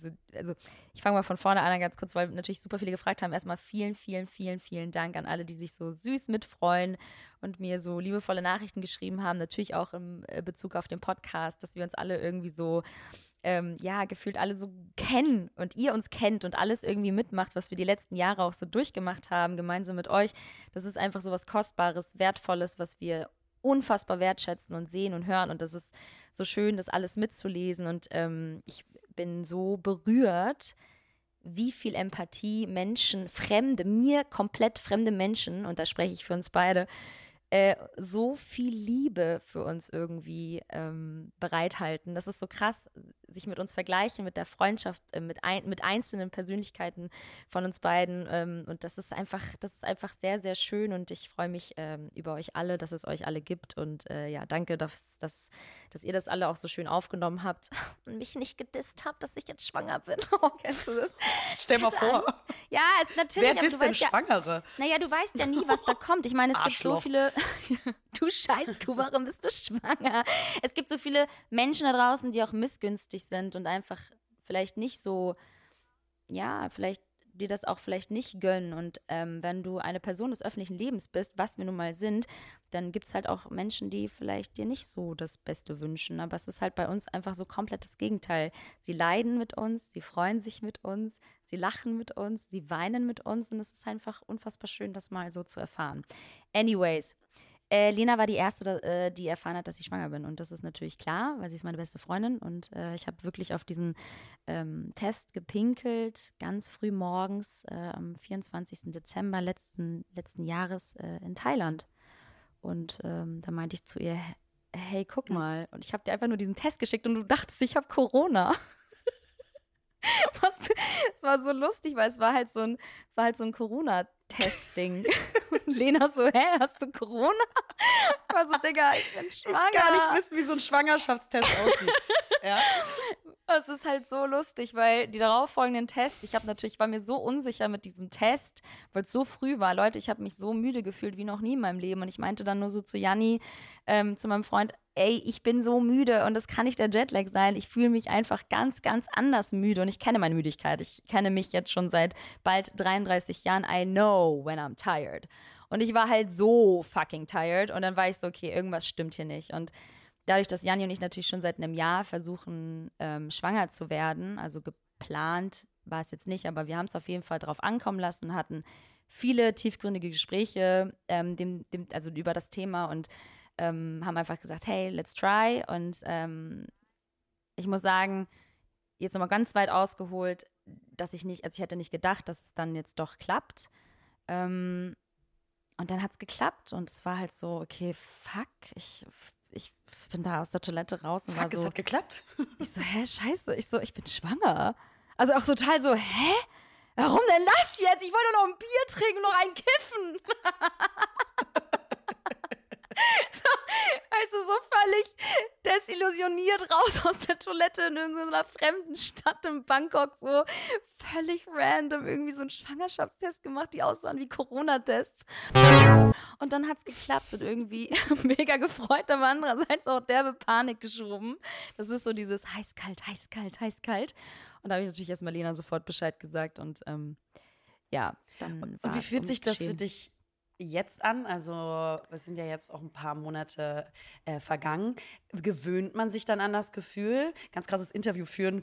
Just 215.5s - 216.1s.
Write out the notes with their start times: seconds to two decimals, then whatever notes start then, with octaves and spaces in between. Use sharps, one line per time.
215.55 C3
215.63 C#3
215.70 C#4
215.78 A2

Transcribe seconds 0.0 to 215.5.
also ich fange mal von vorne an ganz kurz, weil natürlich super viele gefragt haben. Erstmal vielen, vielen, vielen, vielen Dank an alle, die sich so süß mitfreuen und mir so liebevolle Nachrichten geschrieben haben. Natürlich auch im äh, Bezug auf den Podcast, dass wir uns alle irgendwie so, ähm, ja, gefühlt alle so kennen und ihr uns kennt und alles irgendwie mitmacht, was wir die letzten Jahre auch so durchgemacht haben, gemeinsam mit euch. Das ist einfach so was Kostbares, Wertvolles, was wir unfassbar wertschätzen und sehen und hören. Und das ist so schön, das alles mitzulesen. Und ähm, ich bin so berührt, wie viel Empathie Menschen, fremde, mir komplett fremde Menschen, und da spreche ich für uns beide, äh, so viel Liebe für uns irgendwie ähm, bereithalten. Das ist so krass, sich mit uns vergleichen, mit der Freundschaft, äh, mit, ein, mit einzelnen Persönlichkeiten von uns beiden. Ähm, und das ist einfach, das ist einfach sehr, sehr schön und ich freue mich ähm, über euch alle, dass es euch alle gibt. Und äh, ja, danke, dass, dass, dass ihr das alle auch so schön aufgenommen habt und mich nicht gedisst habt, dass ich jetzt schwanger bin. Oh, kennst du das? Stell mal vor. Angst. Ja, es, natürlich. Wer disst denn Schwangere? Ja, naja, du weißt ja nie, was da kommt. Ich meine, es Arschloch. gibt so viele. du Scheißkuh, warum bist du schwanger? Es gibt so viele Menschen da draußen, die auch missgünstig sind und einfach vielleicht nicht so, ja, vielleicht dir das auch vielleicht nicht gönnen. Und ähm, wenn du eine Person des öffentlichen Lebens bist, was wir nun mal sind, dann gibt es halt auch Menschen, die vielleicht dir nicht so das Beste wünschen. Aber es ist halt bei uns einfach so komplett das Gegenteil. Sie leiden mit uns, sie freuen sich mit uns, sie lachen mit uns, sie weinen mit uns und es ist einfach unfassbar schön, das mal so zu erfahren. Anyways, äh, Lena war die erste, äh, die erfahren hat, dass ich schwanger bin. Und das ist natürlich klar, weil sie ist meine beste Freundin. Und äh, ich habe wirklich auf diesen ähm, Test gepinkelt, ganz früh morgens äh, am 24. Dezember letzten, letzten Jahres äh, in Thailand. Und ähm, da meinte ich zu ihr, hey, guck mal. Und ich habe dir einfach nur diesen Test geschickt und du dachtest, ich habe Corona. Was, es war so lustig, weil es war halt so ein, es war halt so ein Corona-Testing. Lena so, hä, hast du Corona? Ich war so, Digga, ich bin schwanger. Ich gar nicht wissen, wie so ein Schwangerschaftstest aussieht. ja. Es ist halt so lustig, weil die darauffolgenden Tests, ich habe natürlich, war mir so unsicher mit diesem Test, weil es so früh war. Leute, ich habe mich so müde gefühlt wie noch nie in meinem Leben. Und ich meinte dann nur so zu Janni, ähm, zu meinem Freund, ey, ich bin so müde und das kann nicht der Jetlag sein. Ich fühle mich einfach ganz, ganz anders müde und ich kenne meine Müdigkeit. Ich kenne mich jetzt schon seit bald 33 Jahren. I know when I'm tired. Und ich war halt so fucking tired und dann war ich so, okay, irgendwas stimmt hier nicht. Und dadurch, dass Janni und ich natürlich schon seit einem Jahr versuchen, ähm, schwanger zu werden, also geplant war es jetzt nicht, aber wir haben es auf jeden Fall drauf ankommen lassen, hatten viele tiefgründige Gespräche ähm, dem, dem, also über das Thema und ähm, haben einfach gesagt, hey, let's try. Und ähm, ich muss sagen, jetzt nochmal ganz weit ausgeholt, dass ich nicht, also ich hätte nicht gedacht, dass es dann jetzt doch klappt. Ähm, und dann hat es geklappt und es war halt so, okay, fuck, ich, ich bin da aus der Toilette raus und fuck, war so. es hat geklappt. Ich so, hä, scheiße, ich so, ich bin schwanger. Also auch total so, hä? Warum denn das jetzt? Ich wollte doch noch ein Bier trinken und noch ein Kiffen. so, weißt du, so völlig desillusioniert raus aus der Toilette in irgendeiner fremden Stadt in Bangkok, so völlig random irgendwie so einen Schwangerschaftstest gemacht, die aussahen wie Corona-Tests.